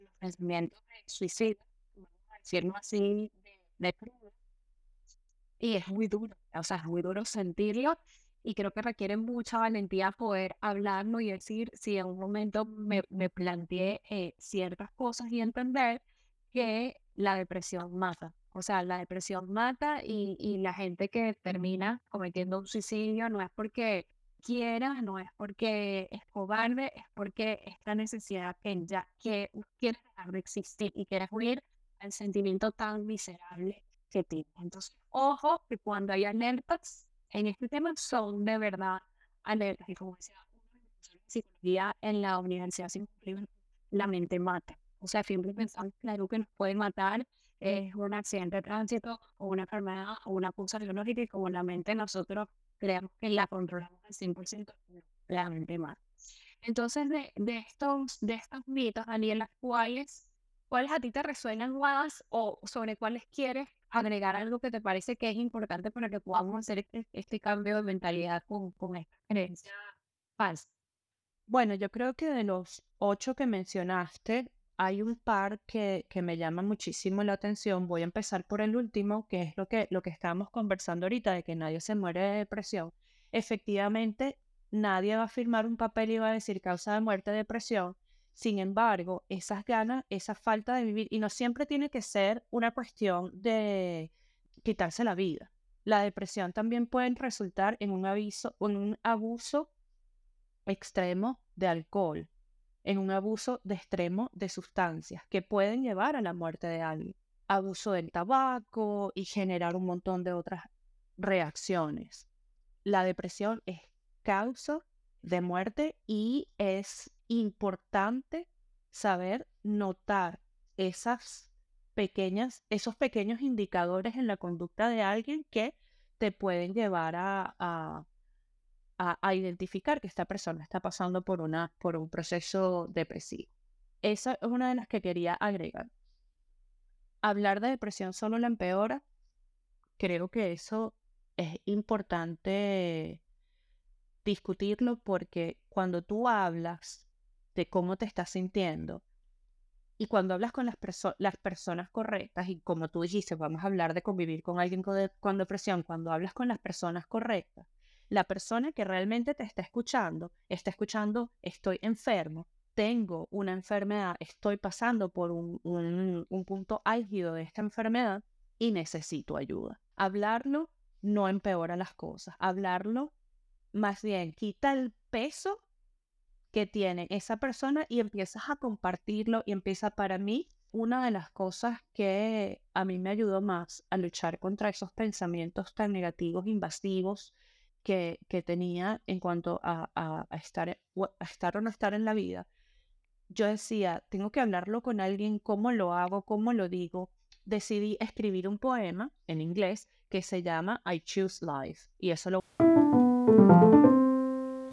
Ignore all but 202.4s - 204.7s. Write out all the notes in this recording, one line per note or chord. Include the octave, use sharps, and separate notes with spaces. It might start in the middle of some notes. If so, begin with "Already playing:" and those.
E4
D4
B3
A3
G3
F3
A3
D4
C4